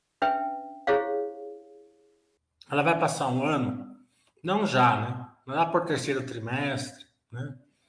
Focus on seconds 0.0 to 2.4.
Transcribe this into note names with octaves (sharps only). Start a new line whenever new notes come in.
C#4 D4 B4 E5 G5
E4 G4 G#4 C5 C#5 F5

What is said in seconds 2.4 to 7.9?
ela vai passar um ano, não já, né? Não é por terceiro trimestre, né?